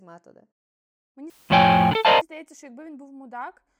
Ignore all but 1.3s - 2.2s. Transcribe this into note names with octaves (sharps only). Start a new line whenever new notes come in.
F2 A2 F3 C#5 G5 G#5
D3 A4
A#4 C5 D5 D#5 F5 A5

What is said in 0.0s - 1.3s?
методи. Мені